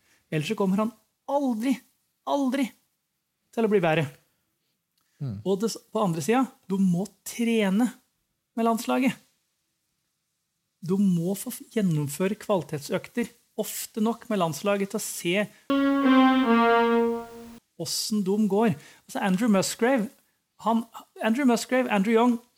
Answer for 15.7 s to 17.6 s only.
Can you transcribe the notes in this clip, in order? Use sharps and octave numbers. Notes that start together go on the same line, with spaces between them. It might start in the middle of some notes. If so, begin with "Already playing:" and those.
Already playing: C#4
C4
A#3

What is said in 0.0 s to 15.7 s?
Ellers så kommer han aldri, aldri til å bli bedre. Mm. Og det, på andre sida, du må trene med landslaget. Du må få gjennomføre kvalitetsøkter ofte nok med landslaget til å se